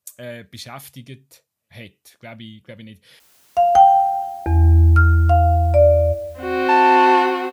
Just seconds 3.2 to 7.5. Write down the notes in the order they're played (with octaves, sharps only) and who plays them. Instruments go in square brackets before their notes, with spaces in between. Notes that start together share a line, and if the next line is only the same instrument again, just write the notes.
[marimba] F5
G5
E2
F6
F5
D5
[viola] C4 F#4
[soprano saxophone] A5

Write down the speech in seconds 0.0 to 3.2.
äh, beschäftigt. hat. Glaube ich, glaub ich nicht.